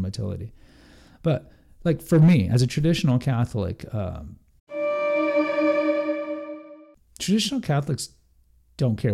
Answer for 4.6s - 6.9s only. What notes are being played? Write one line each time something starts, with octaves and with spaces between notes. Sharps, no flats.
D#4 D5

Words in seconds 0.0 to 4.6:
motility. But like for me, as a traditional Catholic, um,